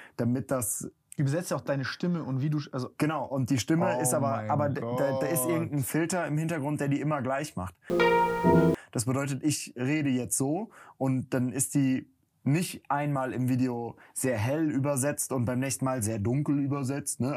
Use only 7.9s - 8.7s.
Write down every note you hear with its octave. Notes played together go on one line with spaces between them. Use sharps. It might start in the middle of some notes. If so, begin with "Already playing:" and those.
Already playing: F3 A#3 F4 G#4 C5
A#4
F2 E3 A#3 E4 G#4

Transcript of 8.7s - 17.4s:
Das bedeutet, ich rede jetzt so und dann ist die nicht einmal im Video sehr hell übersetzt und beim nächsten Mal sehr dunkel übersetzt, ne?